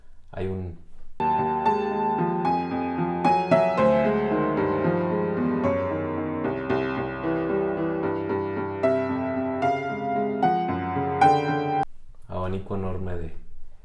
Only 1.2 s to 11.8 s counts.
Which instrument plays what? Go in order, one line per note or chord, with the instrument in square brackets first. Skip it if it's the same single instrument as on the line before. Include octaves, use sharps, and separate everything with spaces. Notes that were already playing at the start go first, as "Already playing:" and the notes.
Already playing: [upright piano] D#2 F#3 A5
D#2
G#3 A5
G#3
F3
F2 G#5
F2
F3
F#3 G#5
F#3 E5
D2 C5
G#3
D#3
G2
F3
G#3
E2
F#2 C#5
D#3
D#3
C2
C2
C2
E3
G3
E3
G2
G2
G2
C3 E5
F2
C3
C#3 F5
G#3
G#3
F3 F#5
F#2
C#3
D3 G5
D3